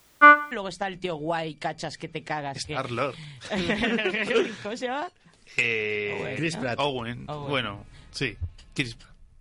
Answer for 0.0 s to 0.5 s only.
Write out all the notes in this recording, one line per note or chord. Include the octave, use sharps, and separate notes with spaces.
D4